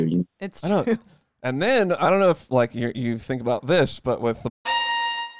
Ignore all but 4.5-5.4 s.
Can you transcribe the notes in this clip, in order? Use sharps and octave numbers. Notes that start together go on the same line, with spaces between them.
A#5